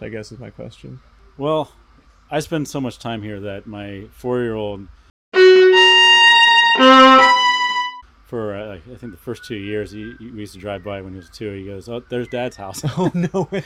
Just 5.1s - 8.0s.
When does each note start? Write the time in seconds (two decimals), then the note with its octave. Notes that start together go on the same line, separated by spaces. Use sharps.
5.35 F#4
5.73 A#5
6.78 C4
7.20 B5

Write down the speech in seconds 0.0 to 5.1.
I guess is my question. well, I spend so much time here that my four-year-old,